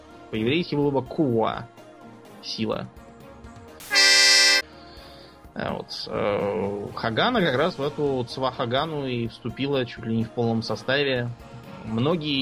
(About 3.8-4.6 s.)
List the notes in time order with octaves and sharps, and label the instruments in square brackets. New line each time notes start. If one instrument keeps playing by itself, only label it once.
[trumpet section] D4 G4 C5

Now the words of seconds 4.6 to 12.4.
Э, вот. Э, Хагана как раз в эту цва Хагану и вступила чуть ли не в полном составе. Многие